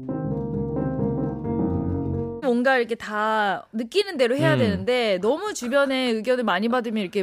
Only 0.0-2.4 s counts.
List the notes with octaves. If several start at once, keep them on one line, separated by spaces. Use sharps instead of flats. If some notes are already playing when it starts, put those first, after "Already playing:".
Already playing: C3
D#3 C4
C#2
A#3
D#3
C#2 A#3
D#3
C4
C3
C#2 A#3
D#3 C4
A#3
D#3
F#1 A#3
F2
F#1
C#3 A#3
F#1
A#3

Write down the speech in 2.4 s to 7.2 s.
뭔가 이렇게 다 느끼는 대로 해야 음. 되는데 너무 주변에 의견을 많이 받으면 이렇게